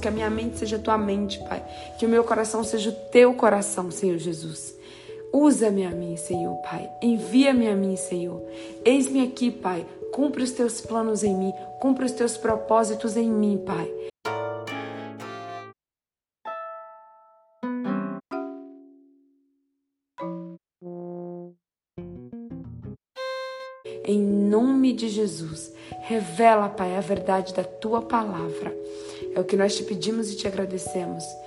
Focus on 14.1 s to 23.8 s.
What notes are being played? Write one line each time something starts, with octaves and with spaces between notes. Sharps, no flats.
A2 F4 A#4 D5 F#5
D#3 A3 C4 C#4 G#4 D5
F3 F4 G4 A4
E5 A5
B3
E3 G3 C4 C#4
C#4 F4 G4 E5 F#5
F3 E4 C#5 B5
F3
F#1 F3
B2
A#3
D1 E3 C4
E2 A#2
C2 G2 C3 G#3
C5